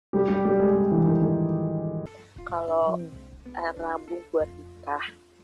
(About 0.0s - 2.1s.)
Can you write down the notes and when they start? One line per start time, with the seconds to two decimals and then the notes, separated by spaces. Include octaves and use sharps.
0.13 G3 G4
0.28 G3 G4
0.45 G3 G4
0.60 G#3 G#4
0.75 G3 G4
0.91 E3 E4
1.06 D#3 D#4
1.21 D#3 D#4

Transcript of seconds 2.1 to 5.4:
Kalau Hmm. nabung buat nikah.